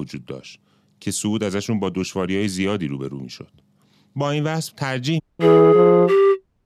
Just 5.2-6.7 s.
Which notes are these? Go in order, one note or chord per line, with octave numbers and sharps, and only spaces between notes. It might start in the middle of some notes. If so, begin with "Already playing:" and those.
E3 G#4
F3
G4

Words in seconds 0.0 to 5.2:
وجود داشت که صعود ازشون با دشواری های زیادی روبرو می‌شد. با این وصف ترجیح